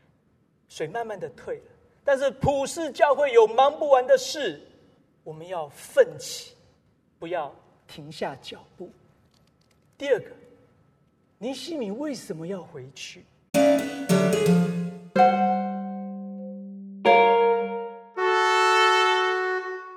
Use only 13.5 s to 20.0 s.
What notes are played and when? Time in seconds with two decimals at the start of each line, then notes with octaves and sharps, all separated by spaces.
13.54 B3 C#4 D#4 D5 E5 F5
13.79 B3
14.09 D3 F#3 G3 E5
14.33 G#4
14.46 F3
15.16 G3 C5 F#5
17.06 A#4 C#5 F5
18.17 F#4 A4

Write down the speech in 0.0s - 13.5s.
水慢慢的退了，但是普世教会有忙不完的事，我们要奋起，不要。停下脚步。第二个，尼西米为什么要回去？